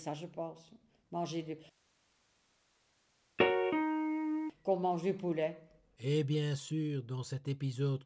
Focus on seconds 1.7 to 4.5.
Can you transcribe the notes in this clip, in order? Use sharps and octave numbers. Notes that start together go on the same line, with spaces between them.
F#4 A#4 C#5
D#4